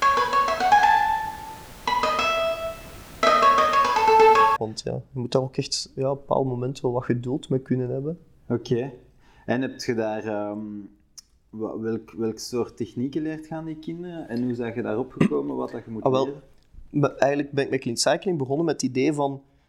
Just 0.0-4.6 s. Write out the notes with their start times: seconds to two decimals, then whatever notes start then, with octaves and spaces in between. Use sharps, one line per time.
0.02 C#5
0.17 B4
0.33 C#5
0.48 E5
0.60 F#5
0.72 G#5
0.83 A5
1.87 B5
2.03 D#5
2.19 E5
3.23 E5
3.27 D#5
3.42 C#5
3.58 D#5
3.73 C#5
3.84 B4
3.96 A4
4.07 A4
4.19 A4
4.35 C#5